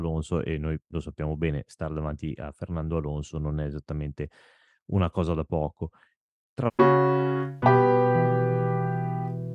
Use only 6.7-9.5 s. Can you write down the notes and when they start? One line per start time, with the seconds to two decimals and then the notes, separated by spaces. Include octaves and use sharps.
6.79 C#3 C#4 F#4
7.62 B2 G3 B3 G4
8.14 E3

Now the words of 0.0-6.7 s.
Alonso, e noi lo sappiamo bene, stare davanti a Fernando Alonso non è esattamente una cosa da poco. Tra